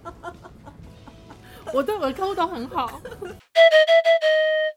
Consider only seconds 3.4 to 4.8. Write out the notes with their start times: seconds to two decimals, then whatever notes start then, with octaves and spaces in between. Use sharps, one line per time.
3.55 E5
3.71 D#5
3.87 E5
4.04 E5
4.21 D#5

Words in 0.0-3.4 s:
我对我的客户都很好，